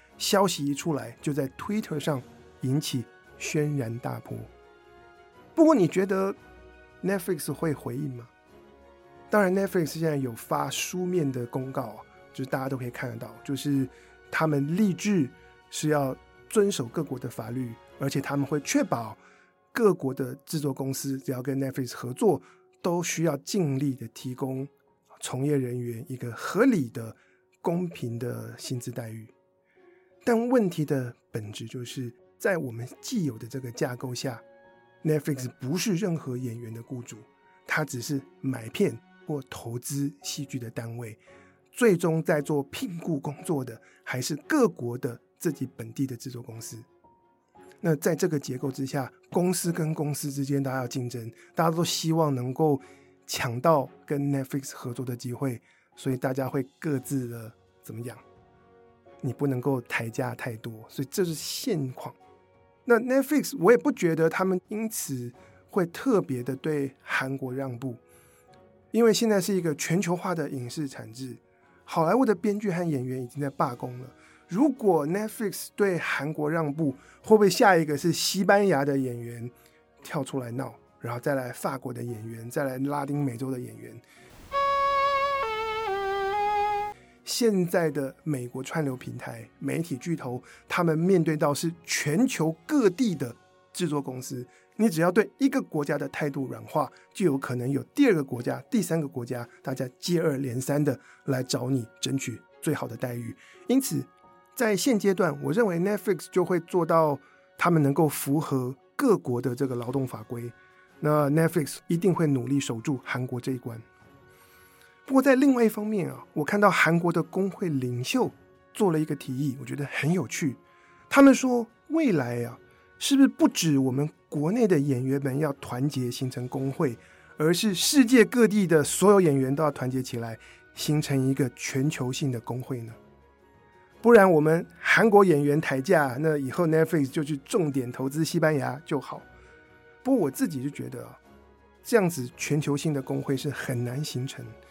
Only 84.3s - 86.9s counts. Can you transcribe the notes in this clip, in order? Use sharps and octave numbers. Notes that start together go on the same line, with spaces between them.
C#5
A4
G4
G#4